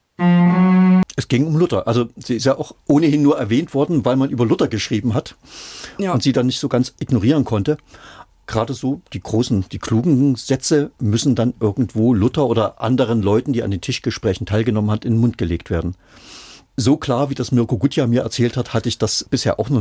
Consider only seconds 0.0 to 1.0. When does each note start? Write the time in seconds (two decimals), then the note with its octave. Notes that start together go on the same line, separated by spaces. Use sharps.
0.19 F3
0.48 F#3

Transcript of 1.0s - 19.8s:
Es ging um Luther. Also sie ist ja auch ohnehin nur erwähnt worden, weil man über Luther geschrieben hat ja. und sie dann nicht so ganz ignorieren konnte. Gerade so die großen, die klugen Sätze müssen dann irgendwo Luther oder anderen Leuten, die an den Tischgesprächen teilgenommen hat, in den Mund gelegt werden. So klar, wie das Mirko Gutjahr mir erzählt hat, hatte ich das bisher auch noch